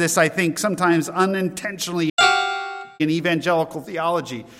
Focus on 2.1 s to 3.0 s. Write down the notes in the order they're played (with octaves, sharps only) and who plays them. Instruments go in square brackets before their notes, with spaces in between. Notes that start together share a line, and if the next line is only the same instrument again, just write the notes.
[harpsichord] F#4 G4 F5